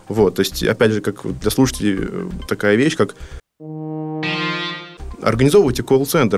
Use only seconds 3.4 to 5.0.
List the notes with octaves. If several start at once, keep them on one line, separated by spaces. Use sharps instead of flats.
D#3
F3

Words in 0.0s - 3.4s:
вот, то есть, опять же, как для слушателей э, такая вещь, как